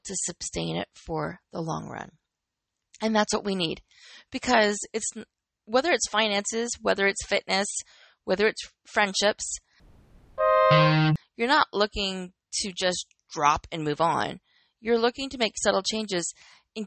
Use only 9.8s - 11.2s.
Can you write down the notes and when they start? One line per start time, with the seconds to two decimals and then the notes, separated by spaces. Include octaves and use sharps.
10.39 C5 D#5
10.71 D#3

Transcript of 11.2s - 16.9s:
you're not looking to just drop and move on. You're looking to make subtle changes and